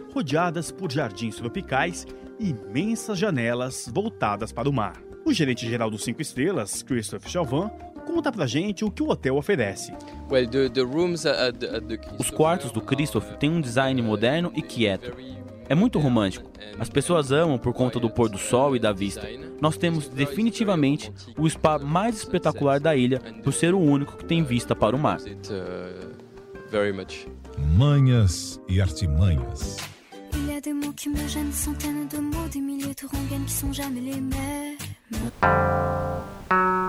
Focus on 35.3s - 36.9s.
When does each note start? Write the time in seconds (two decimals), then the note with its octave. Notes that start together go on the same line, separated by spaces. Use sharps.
35.43 F2 D3 G3
36.51 F#3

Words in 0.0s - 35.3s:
rodeadas por jardins tropicais e imensas janelas voltadas para o mar. O gerente geral dos Cinco Estrelas, Christophe Chauvin, conta pra gente o que o hotel oferece. Os quartos do Christophe têm um design moderno e quieto. É muito romântico. As pessoas amam por conta do pôr do sol e da vista. Nós temos definitivamente o spa mais espetacular da ilha, por ser o único que tem vista para o mar. Manhas e artimanhas. No